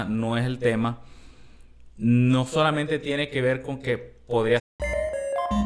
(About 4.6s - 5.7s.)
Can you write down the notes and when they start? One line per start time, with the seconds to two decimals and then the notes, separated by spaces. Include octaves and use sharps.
4.80 B1 D5 C7
4.94 D#5
5.13 C#5
5.36 F5 C6
5.51 A#1 G#3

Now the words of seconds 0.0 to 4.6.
no es el tema, no solamente tiene que ver con que podría